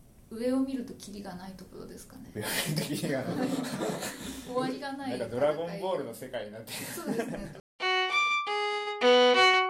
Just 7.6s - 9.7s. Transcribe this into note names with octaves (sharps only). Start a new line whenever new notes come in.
F#4
D6
G#4
B3
F#4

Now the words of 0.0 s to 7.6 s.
う上を見るとキリがないところですかね。終わりがない。なんかドラゴンボールの世界になってそうですね。